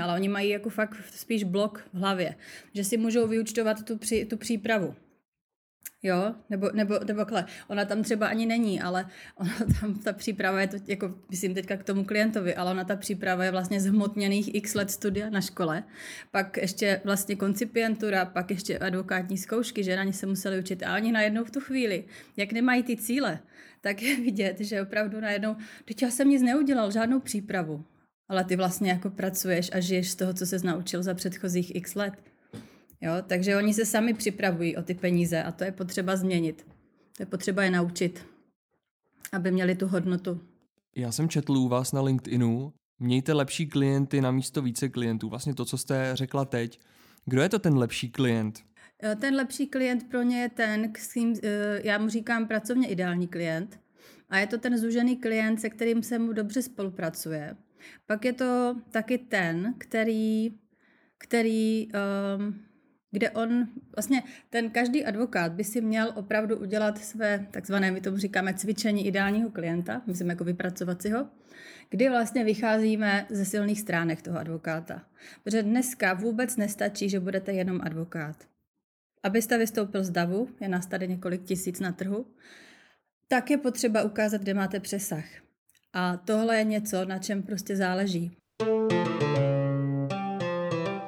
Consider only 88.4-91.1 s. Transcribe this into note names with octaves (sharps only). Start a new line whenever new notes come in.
A3
F3
E3
D3
C#3
G3
F3
E3
G3